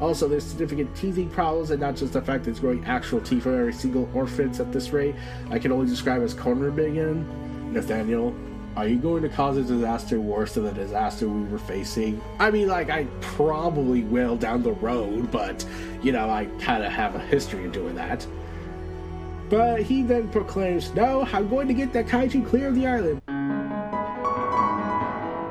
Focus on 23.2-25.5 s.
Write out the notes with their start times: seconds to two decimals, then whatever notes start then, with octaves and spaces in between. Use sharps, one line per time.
23.28 C#3
23.50 G#3
23.70 G#3
23.93 G#3 B5
24.15 B3
24.25 C#6
24.36 A1 C#6
24.52 B5
24.57 G#2 C#6
24.78 G#3
24.90 B5
25.00 A1
25.22 E3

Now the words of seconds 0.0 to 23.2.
Also, there's significant teething problems, and not just the fact that it's growing actual teeth for every single orphan at this rate. I can only describe as Cronenbergian. Nathaniel, are you going to cause a disaster worse than the disaster we were facing? I mean, like, I probably will down the road, but, you know, I kind of have a history of doing that. But he then proclaims, No, I'm going to get that kaiju clear of the island,